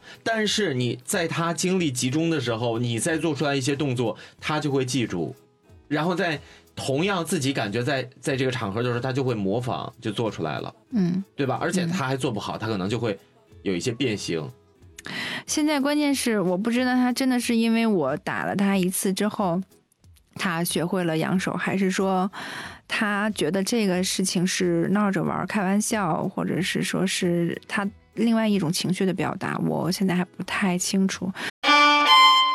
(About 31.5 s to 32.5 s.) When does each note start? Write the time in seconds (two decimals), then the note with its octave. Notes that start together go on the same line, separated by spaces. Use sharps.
31.63 D4
32.07 C6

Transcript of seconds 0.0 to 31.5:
但是你在他精力集中的时候，你再做出来一些动作，他就会记住，然后在同样自己感觉在在这个场合的时候，他就会模仿，就做出来了，嗯，对吧？而且他还做不好，他可能就会有一些变形。现在关键是我不知道他真的是因为我打了他一次之后，他学会了扬手，还是说他觉得这个事情是闹着玩、开玩笑，或者是说是他另外一种情绪的表达，我现在还不太清楚。